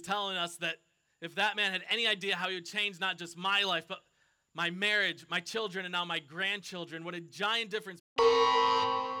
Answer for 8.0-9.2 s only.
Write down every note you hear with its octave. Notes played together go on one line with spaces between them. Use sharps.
C4 A#4 A5 B5 C#6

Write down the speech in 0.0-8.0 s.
telling us that if that man had any idea how he would change not just my life, but my marriage, my children, and now my grandchildren, what a giant difference